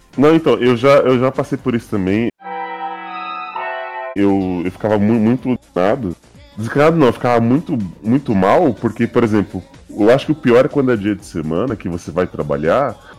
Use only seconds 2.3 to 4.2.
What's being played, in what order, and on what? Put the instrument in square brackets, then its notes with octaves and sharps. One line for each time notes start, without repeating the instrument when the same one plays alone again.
[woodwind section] F#3 E4 [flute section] B4 A#5 B5 [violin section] G5
[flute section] F#5 A5 [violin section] D#6 E6
[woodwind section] F#4 [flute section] C5 G5 [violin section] E5 [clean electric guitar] A5